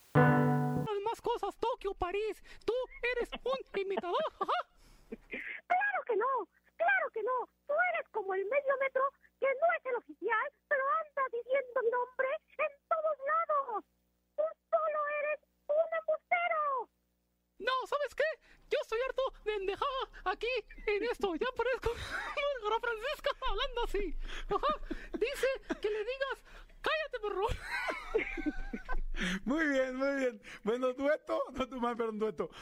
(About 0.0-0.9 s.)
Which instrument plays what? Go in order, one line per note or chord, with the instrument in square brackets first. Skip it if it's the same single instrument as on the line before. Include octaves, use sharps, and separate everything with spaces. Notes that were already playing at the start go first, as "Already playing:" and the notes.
[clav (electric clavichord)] D3 B3